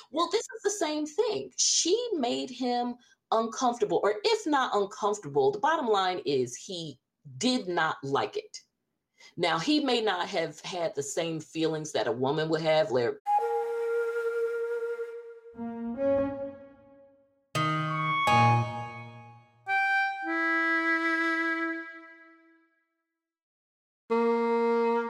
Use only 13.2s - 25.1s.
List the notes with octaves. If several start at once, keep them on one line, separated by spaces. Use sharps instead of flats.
G#5
A#4
A#3
C#4
D#3
C#6
A#2 D#4 G#5
G5
E4
A#3